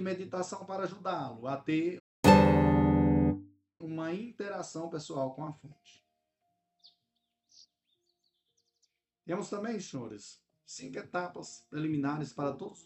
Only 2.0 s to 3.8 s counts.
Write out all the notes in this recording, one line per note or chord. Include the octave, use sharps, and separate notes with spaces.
E2 D3 G3 C5 D#5 A5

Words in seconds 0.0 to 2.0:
meditação para ajudá-lo a ter